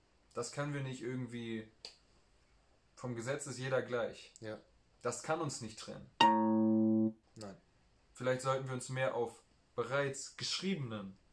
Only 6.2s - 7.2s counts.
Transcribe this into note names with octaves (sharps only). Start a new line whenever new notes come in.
A2 A#5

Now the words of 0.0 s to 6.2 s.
Das können wir nicht irgendwie. Vom Gesetz ist jeder gleich. Ja. Das kann uns nicht trennen.